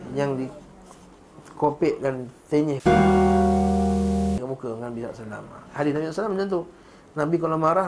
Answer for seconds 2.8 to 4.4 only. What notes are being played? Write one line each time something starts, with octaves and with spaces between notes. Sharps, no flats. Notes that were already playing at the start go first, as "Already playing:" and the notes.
D#2 G3 A#3 F#4 F5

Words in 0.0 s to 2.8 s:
yang di kopek dan tenyih